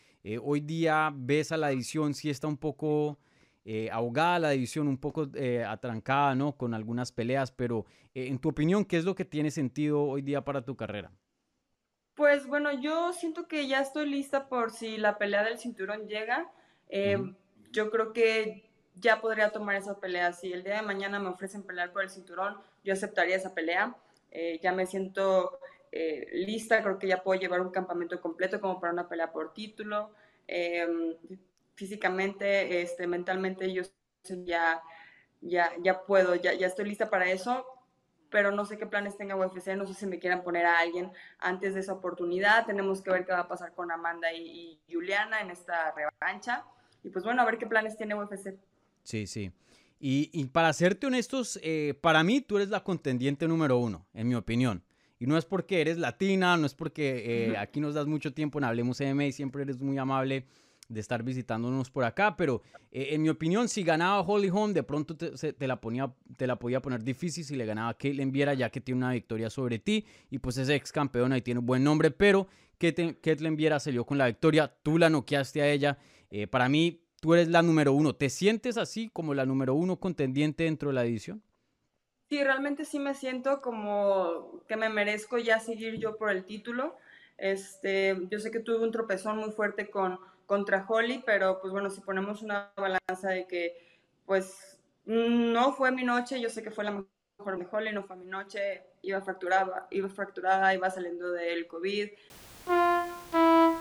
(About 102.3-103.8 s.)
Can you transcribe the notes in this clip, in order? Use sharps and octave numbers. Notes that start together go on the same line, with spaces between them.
F4
E4